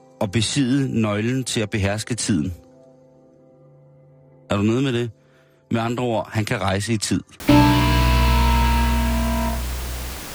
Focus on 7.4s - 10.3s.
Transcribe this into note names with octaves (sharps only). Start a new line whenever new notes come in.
B1 A#3 D4 E4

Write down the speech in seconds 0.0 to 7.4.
at besidde nøglen til at beherske tiden. Er du nede med det? Med andre ord, han kan rejse i tid